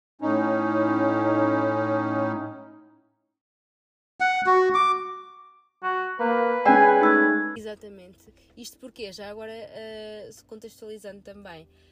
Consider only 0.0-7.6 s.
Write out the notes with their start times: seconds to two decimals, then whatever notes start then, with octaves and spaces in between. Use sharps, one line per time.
0.21 A2 C#4 D#4
4.20 F#5
4.46 F#4
4.74 D6
5.83 F#4
6.20 A#3 B4
6.66 G#3 C#4 D5 G5 G#5 E6
7.01 A3 D#4 E6 G#6